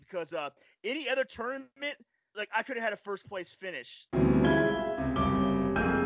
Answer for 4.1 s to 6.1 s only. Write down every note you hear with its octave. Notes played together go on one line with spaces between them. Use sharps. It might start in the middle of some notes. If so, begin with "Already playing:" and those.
D2 B2 E3 G3 C4 C#4
G#3 E4 F4 B5 G#6 G7
E5
C#2 C3
F#1 C3 G3 C#5 D6 G7
F2 A#3 G#4 E6 G6 D#7